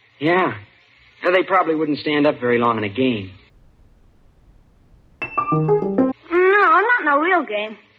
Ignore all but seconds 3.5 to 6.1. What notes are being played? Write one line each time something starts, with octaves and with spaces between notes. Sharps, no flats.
E7
D6
D#3
G#4
G3
C4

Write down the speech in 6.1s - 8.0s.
No, not in a real game.